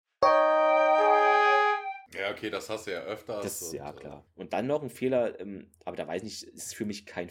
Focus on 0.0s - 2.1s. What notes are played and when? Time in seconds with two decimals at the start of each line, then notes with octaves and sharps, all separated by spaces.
0.23 D#4 C#5 G5
1.00 G#4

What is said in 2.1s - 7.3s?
Ja, okay, das hast du ja öfters. Das, und, ja, äh, klar. Und dann noch ein Fehler, ähm, aber da weiß ich nicht, ist für mich kein